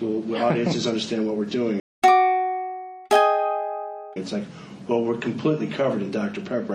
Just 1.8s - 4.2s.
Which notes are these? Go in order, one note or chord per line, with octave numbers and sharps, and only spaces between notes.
F#4 D6
G#4 D#5 G5 G#5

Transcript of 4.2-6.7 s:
It's like, well, we're completely covered in Dr Pepper.